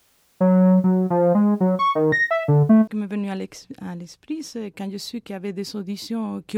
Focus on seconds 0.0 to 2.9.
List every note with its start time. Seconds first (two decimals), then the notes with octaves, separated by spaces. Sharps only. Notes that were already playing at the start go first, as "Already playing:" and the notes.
0.40 F#3
0.84 F#3
1.10 F3
1.35 G#3
1.60 F#3
1.79 C#6
1.95 D#3
2.12 A#6
2.31 E5
2.48 D3
2.69 A3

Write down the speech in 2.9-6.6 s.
qui m'est venue à l'esprit, c'est quand je suis qu'il y avait des auditions, qu'il